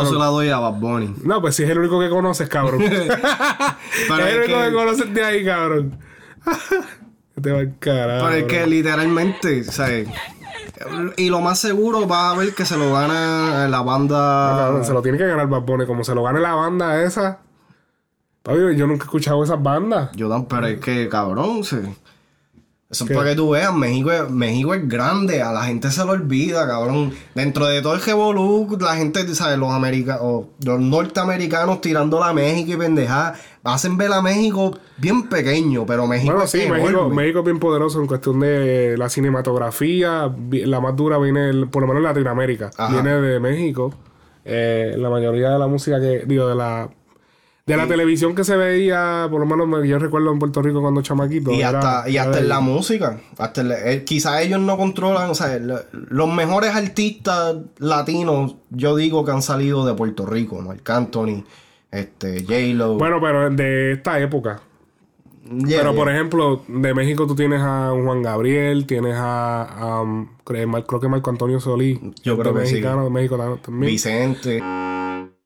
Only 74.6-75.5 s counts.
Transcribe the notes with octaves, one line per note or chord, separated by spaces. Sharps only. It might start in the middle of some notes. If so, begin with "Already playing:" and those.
Already playing: F#2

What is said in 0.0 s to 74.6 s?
Bueno. se la doy a Bad Bunny. No, pues si es el único que conoces, cabrón. es el único que, que- conoces de ahí, cabrón. Te va al carajo. Pero es que literalmente, ¿sabes? Y lo más seguro va a ver que se lo gana la No, banda. cabrón, se lo tiene que ganar Bad Bunny. Como se lo gane la banda esa. Papi, yo nunca he escuchado esas bandas. Yo dan, pero es que, cabrón, sí. Eso es para que tú veas, México es, México es grande, a la gente se lo olvida, cabrón. Dentro de todo el revolú, la gente, ¿sabes? Los americanos, los norteamericanos tirando a México y pendejadas, hacen ver a México bien pequeño, pero México Bueno, es sí, México. México es bien poderoso en cuestión de la cinematografía. La más dura viene, por lo menos en Latinoamérica, Ajá. viene de México. Eh, la mayoría de la música que, digo, de la de la televisión que se veía, por lo menos me- yo recuerdo en Puerto Rico cuando chamaquito. Y era- hasta, y hasta en la música. Hasta eh, quizá ellos no controlan, o sea, lo- los mejores artistas latinos, yo digo que han salido de Puerto Rico, Marc Anthony, este, J-Lo. Bueno, pero de esta época. Yeah, pero yeah. por ejemplo, de México tú tienes a Juan Gabriel, tienes a, um, creo, que Marco Antonio Solís, Yo creo de que sí. mexicano, de México tam- también. Vicente.